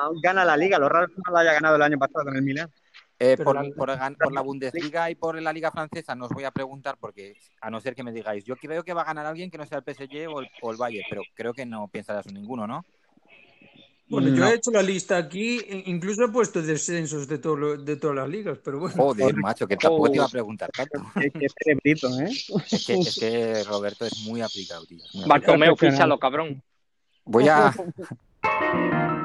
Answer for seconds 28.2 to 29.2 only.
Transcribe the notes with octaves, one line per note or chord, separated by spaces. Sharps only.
A4 C5 C#5 D#5 C#6
D#4 F4 F#4 D#5
F3 B3 D4 D#4
D#3 A#3 D#4 F4
E6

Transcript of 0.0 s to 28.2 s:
gana la liga. Lo raro es que no la haya ganado el año pasado con el Milan. Eh, por, la- por gan- por la Bundesliga y por la Liga Francesa no os voy a preguntar porque, a no ser que me digáis, yo creo que va a ganar alguien que no sea el PSG o el, o el Bayern, pero creo que no pensarás en ninguno, ¿no? Bueno, yo he hecho la lista aquí, incluso he puesto descensos de, todo lo- de todas las ligas, pero bueno. Joder, macho, que tampoco te iba a Oh. preguntar tanto. Qué, qué cerebrito, ¿eh? Es que, es que Roberto es muy aplicado, tío. Bartomeu, fíchalo, cabrón. Voy a,